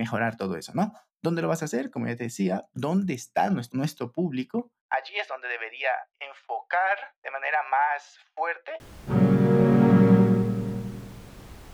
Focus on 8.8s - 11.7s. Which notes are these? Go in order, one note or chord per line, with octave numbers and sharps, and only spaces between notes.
A#2 C#3 F#3 G3 A#3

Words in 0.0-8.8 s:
mejorar todo eso, ¿no? ¿Dónde lo vas a hacer? Como ya te decía, ¿dónde está nuestro, público? allí es donde debería enfocar de manera más fuerte